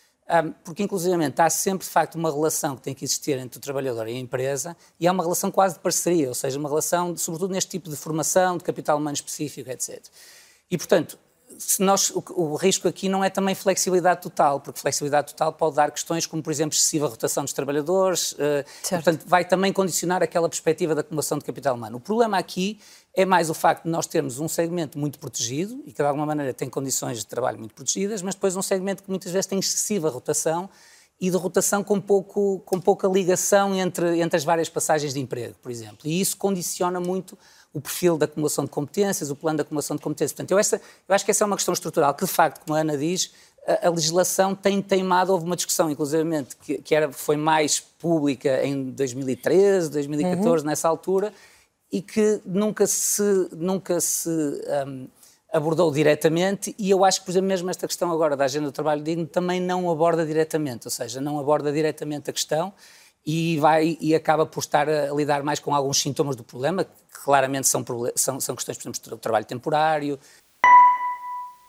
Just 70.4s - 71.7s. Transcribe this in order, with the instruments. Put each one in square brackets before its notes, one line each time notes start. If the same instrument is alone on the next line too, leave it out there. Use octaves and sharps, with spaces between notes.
[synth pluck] B5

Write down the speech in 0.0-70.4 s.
um, porque inclusivamente há sempre, de facto, uma relação que tem que existir entre o trabalhador e a empresa e há uma relação quase de parceria, ou seja, uma relação, de, sobretudo neste tipo de formação, de capital humano específico, etc. E, portanto, se nós, o, o, risco aqui não é também flexibilidade total, porque flexibilidade total pode dar questões como, por exemplo, excessiva rotação dos trabalhadores, uh, portanto, vai também condicionar aquela perspectiva da acumulação de capital humano. O problema aqui é mais o facto de nós termos um segmento muito protegido e que, de alguma maneira, tem condições de trabalho muito protegidas, mas depois um segmento que muitas vezes tem excessiva rotação e de rotação com, pouco, com pouca ligação entre, entre as várias passagens de emprego, por exemplo. E isso condiciona muito o perfil da acumulação de competências, o plano de acumulação de competências. Portanto, eu, essa, eu acho que essa é uma questão estrutural, que de facto, como a Ana diz, a, a legislação tem teimado, houve uma discussão, inclusivamente, que, que era, foi mais pública em 2013, 2014, uhum. nessa altura, e que nunca se, nunca se um, abordou diretamente e eu acho que, por exemplo, mesmo esta questão agora da agenda do trabalho digno também não aborda diretamente, ou seja, não aborda diretamente a questão e vai e acaba por estar a lidar mais com alguns sintomas do problema, que claramente são, são, são questões, por exemplo, do trabalho temporário,